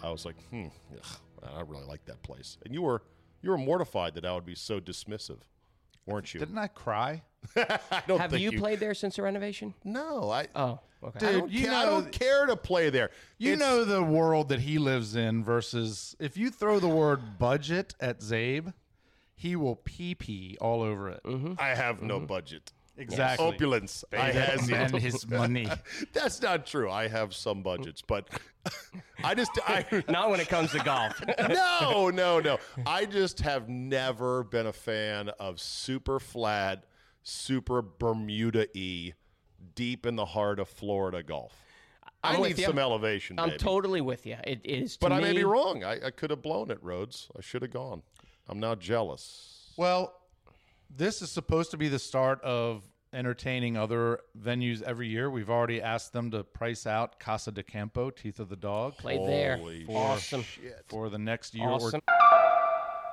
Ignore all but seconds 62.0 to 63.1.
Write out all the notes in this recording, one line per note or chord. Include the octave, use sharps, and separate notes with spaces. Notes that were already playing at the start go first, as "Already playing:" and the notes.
F5
D6
E5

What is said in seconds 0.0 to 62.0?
I was like, hmm, ugh, I don't really like that place. And you were you were mortified that I would be so dismissive, weren't you? Didn't I cry? I don't Have think you, played there since the renovation? No, I. Oh, okay. I Dude, don't, you ca- I don't care to play there. You It's- know the world that he lives in versus if you throw the word budget at Czabe, he will pee pee all over it. Mm-hmm. I have no mm-hmm. budget. Exactly. Opulence. I Pay that has man it. his money. That's not true. I have some budgets, but I just I Not when it comes to golf. no, no, no. I just have never been a fan of super flat, super Bermuda y, deep in the heart of Florida golf. I I'm with need some elevation, I'm baby. totally with you. It is, to but I may me- be wrong. I, I could have blown it, Rhodes. I should have gone. I'm now jealous. Well, this is supposed to be the start of entertaining other venues every year. We've already asked them to price out Casa de Campo, Teeth of the Dog, Played there. Holy Awesome. for the next year Awesome.